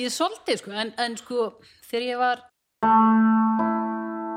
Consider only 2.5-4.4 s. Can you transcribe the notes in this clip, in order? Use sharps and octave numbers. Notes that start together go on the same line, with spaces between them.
A3
E4